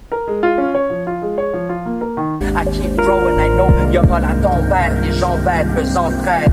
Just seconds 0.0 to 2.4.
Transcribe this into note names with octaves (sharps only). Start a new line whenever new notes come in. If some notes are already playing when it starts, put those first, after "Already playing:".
A#4
G#3
F4
C#4
C#5
F3
F4
G#3
C#5
F3
F4
A#3
A#4
D#3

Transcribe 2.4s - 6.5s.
I keep growing, I know, y aura la tempête. Les gens bêtes me.